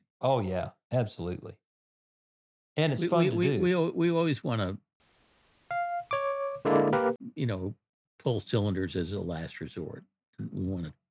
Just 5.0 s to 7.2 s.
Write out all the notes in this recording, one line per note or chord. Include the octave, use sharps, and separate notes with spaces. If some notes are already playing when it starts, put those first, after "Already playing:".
F5
C#5 D6
D3 G#3 A#3 E4 A4 D5
A#3 G4 A#4 B4